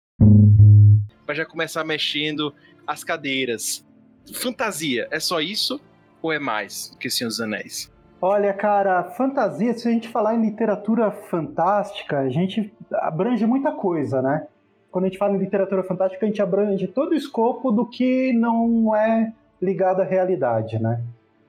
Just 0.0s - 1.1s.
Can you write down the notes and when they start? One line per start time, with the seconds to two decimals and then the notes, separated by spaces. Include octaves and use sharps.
0.21 G#2 G#3 A#3
0.59 G#2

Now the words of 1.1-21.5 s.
Pra já começar mexendo as cadeiras. Fantasia, é só isso? Ou é mais que Senhor dos Anéis? Olha, cara, fantasia, se a gente falar em literatura fantástica, a gente abrange muita coisa, né? Quando a gente fala em literatura fantástica, a gente abrange todo o escopo do que não é ligado à realidade, né?